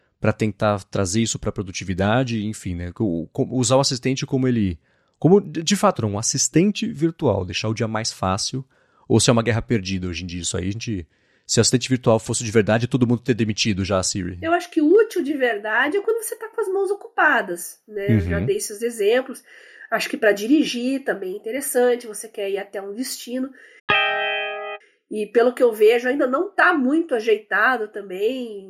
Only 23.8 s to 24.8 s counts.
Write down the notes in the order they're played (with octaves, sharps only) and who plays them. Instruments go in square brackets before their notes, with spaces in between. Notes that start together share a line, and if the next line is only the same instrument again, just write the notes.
[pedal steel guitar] G#4 D#5 E5 G5